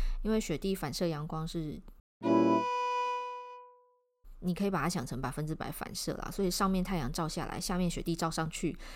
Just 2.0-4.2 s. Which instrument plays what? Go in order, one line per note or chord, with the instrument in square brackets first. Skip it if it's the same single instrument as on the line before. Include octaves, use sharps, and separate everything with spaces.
[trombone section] A#2 G3 C#4 E4 [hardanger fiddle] B4